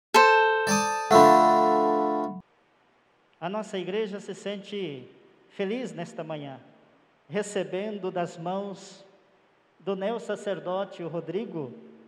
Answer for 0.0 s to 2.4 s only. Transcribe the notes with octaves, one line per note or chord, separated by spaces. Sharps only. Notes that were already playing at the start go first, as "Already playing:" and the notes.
A4 C5
D5 A5 D#6
D3 F3 A3 F#5 B5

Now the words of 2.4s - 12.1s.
a nossa igreja se sente feliz nesta manhã, recebendo das mãos do neo sacerdote o Rodrigo